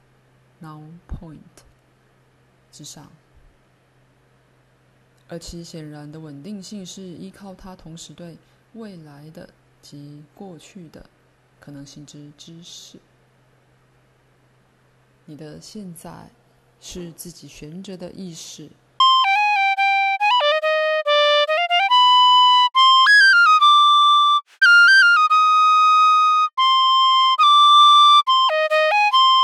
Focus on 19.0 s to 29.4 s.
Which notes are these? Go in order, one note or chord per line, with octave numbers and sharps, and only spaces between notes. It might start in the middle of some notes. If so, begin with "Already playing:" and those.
Already playing: C6
G5
G#5
G5
G5
G#5
B5
D5
D#5
D#5
D5
D#5
F5
F5
G5
B5
C6
G#6
G6
F6
D#6
D6
G6
F6
G6
F6
D#6
D#6
C6
D#6
D6
C6
D#5
D#5
G#5
C6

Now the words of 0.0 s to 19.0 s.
（now point） 之上，而其显然的稳定性是依靠它同时对未来的及过去的。可能性之知识，你的现在是自己悬着的意识，